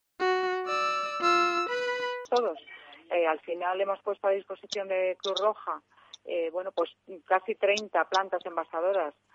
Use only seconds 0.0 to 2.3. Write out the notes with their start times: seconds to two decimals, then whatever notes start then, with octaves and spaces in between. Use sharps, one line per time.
0.20 F#4
0.66 D5 E6
1.21 F4 E6
1.69 B4 B5